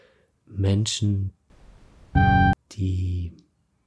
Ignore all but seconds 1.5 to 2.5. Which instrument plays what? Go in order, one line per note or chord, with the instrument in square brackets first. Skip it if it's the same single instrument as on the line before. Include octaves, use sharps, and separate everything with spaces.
[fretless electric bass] D#1 F#2 C#3 [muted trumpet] G5